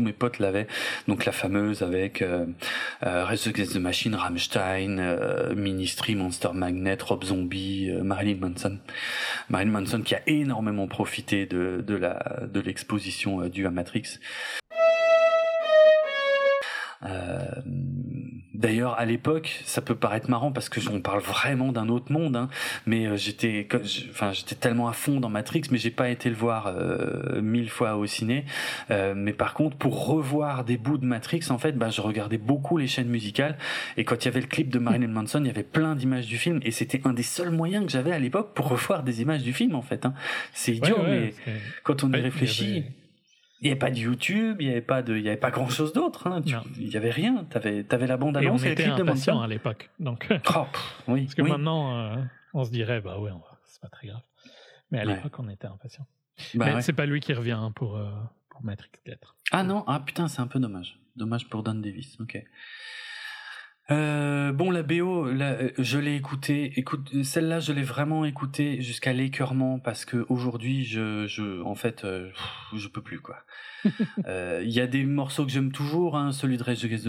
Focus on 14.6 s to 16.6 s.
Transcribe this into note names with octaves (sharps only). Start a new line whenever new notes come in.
E5
D#5
C#5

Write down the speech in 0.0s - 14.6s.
mes potes l'avaient. Donc la fameuse avec euh, euh, Against the Machine, Rammstein, euh, Ministry, Monster Magnet, Rob Zombie, euh, Marilyn Manson. Marilyn Manson qui a énormément profité de, de la de l'exposition due à Matrix.